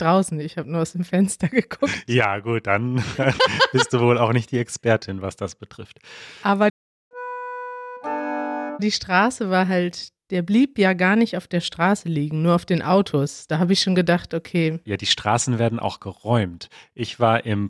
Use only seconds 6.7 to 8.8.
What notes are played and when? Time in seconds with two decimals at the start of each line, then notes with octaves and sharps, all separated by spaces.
7.13 B4
8.04 B3 D4 A4 F#5 G#5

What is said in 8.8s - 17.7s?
die Straße war halt, der blieb ja gar nicht auf der Straße liegen, nur auf den Autos. Da habe ich schon gedacht, okay. Ja, die Straßen werden auch geräumt. Ich war im